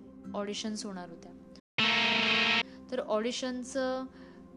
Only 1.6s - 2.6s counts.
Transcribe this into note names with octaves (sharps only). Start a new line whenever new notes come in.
A3 A#3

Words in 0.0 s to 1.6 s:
ऑडिशन्स होणार होत्या.